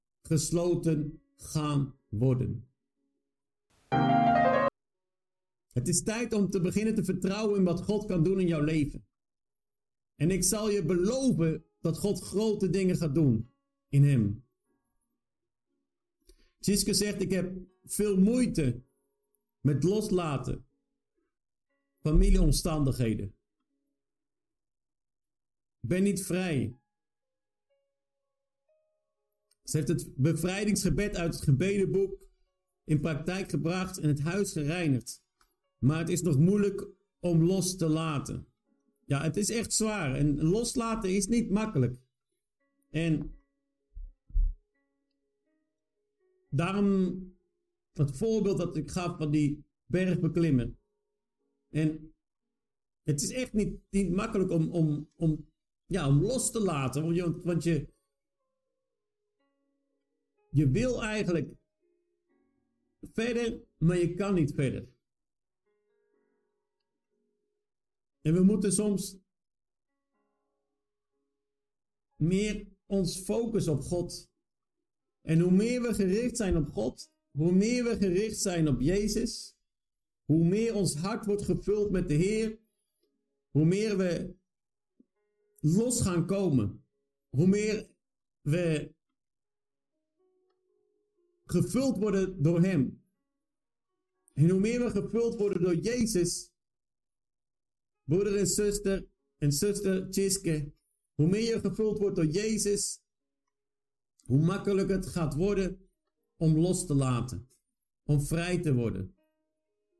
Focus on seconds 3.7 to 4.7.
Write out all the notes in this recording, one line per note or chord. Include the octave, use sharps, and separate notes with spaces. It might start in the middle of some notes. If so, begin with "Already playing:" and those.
C3 D#3 A#3 G5
F5
F5
D#5
C5
C#5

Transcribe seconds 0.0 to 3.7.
gesloten gaan worden.